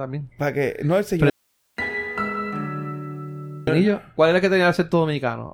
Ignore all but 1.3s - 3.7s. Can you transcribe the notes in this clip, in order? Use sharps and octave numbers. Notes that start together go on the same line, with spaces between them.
A#3 B3 G#4 B6
G#3 E6
D3 F#3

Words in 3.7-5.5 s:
Frenillo. ¿Cuál era el que tenía el acento dominicano?